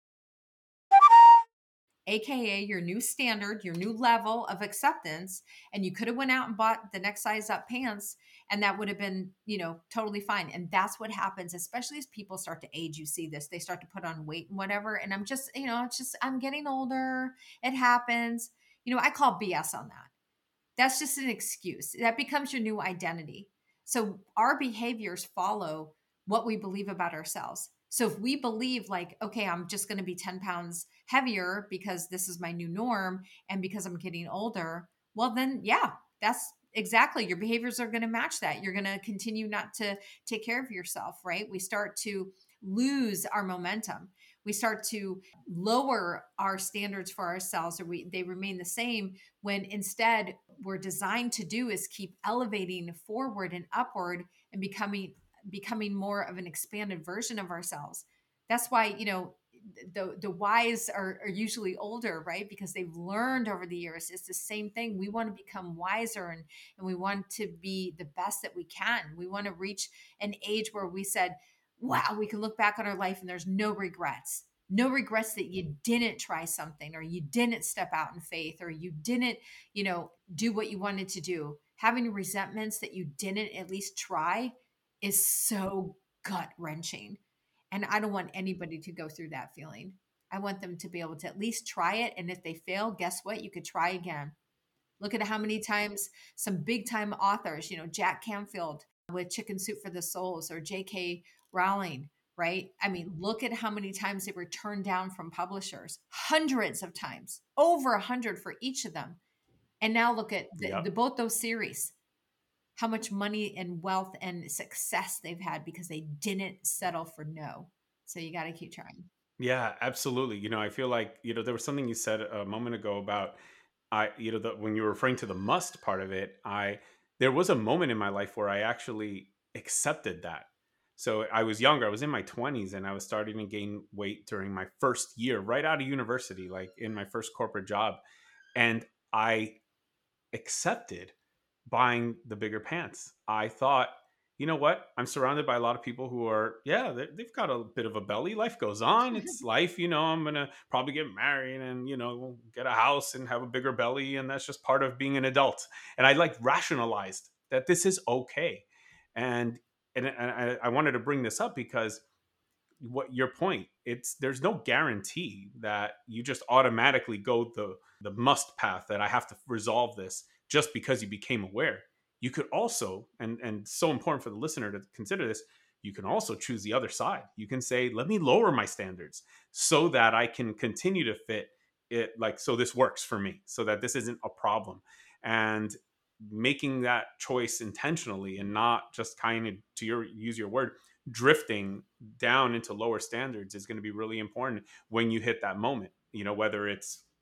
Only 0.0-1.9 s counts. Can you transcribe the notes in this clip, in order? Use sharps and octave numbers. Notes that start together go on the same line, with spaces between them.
G5
D6
A#5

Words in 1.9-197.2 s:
aka your new standard your new level of acceptance. And you could have went out and bought the next size up pants and that would have been you know totally fine. And that's what happens especially as people start to age you see this. They start to put on weight and whatever and i'm just you know it's just i'm getting older. It happens. You know i call bs on that. That's just an excuse. That becomes your new identity. So our behaviors follow what we believe about ourselves so if we believe like, okay, I'm just going to be 10 pounds heavier because this is my new norm and because I'm getting older, well, then yeah, that's exactly your behaviors are going to match that. You're going to continue not to take care of yourself, right? We start to lose our momentum. We start to lower our standards for ourselves or we they remain the same when instead we're designed to do is keep elevating forward and upward and becoming becoming more of an expanded version of ourselves. That's why, you know, the the wise are, are usually older right? Because they've learned over the years. It's the same thing. We want to become wiser and and we want to be the best that we can. We want to reach an age where we said wow we can look back on our life and there's no regrets. No regrets that you didn't try something or you didn't step out in faith or you didn't you know do what you wanted to do. Having resentments that you didn't at least try is so gut wrenching. And I don't want anybody to go through that feeling. I want them to be able to at least try it. And if they fail, guess what? You could try again. Look at how many times some big time authors, you know, Jack Canfield with Chicken Soup for the Souls or J.K. Rowling, right? I mean, look at how many times they were turned down from publishers, hundreds of times, over a hundred for each of them. And now look at the, yep. the, both those series how much money and wealth and success they've had because they didn't settle for no. So you got to keep trying. Yeah, absolutely. You know, I feel like, you know, there was something you said a moment ago about I, you know, the, when you were referring to the must part of it, I, there was a moment in my life where I actually accepted that. So I was younger, I was in my 20s and I was starting to gain weight during my first year right out of university, like in my first corporate job. And I accepted buying the bigger pants. I thought, you know what? I'm surrounded by a lot of people who are, yeah, they've got a bit of a belly. Life goes on. It's life, you know. I'm gonna probably get married and you know get a house and have a bigger belly, and that's just part of being an adult. And I like rationalized that this is okay, and and, and I, I wanted to bring this up because what your point it's there's no guarantee that you just automatically go the the must path that i have to resolve this just because you became aware. You could also, and and so important for the listener to consider this, you can also choose the other side. You can say, let me lower my standards so that I can continue to fit it like so this works for me, so that this isn't a problem. And making that choice intentionally and not just kind of to your use your word drifting down into lower standards is going to be really important when you hit that moment you know whether it's